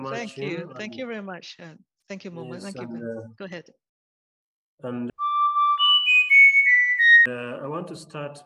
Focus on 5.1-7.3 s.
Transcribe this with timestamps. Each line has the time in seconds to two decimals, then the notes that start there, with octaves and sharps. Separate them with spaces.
5.19 D6
5.56 D6
5.79 F#7
6.06 D#7
6.30 C#7
6.66 B6
6.98 A#6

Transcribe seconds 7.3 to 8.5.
uh, I want to start